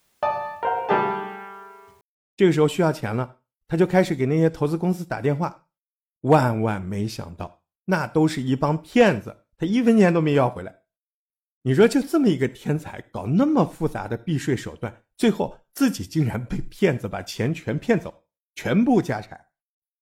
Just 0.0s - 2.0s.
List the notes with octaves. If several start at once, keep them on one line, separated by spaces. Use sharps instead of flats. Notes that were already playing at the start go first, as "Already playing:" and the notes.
D5 A5 D#6
A#4 C5 F#5
G3 A3 G4 G#4 A5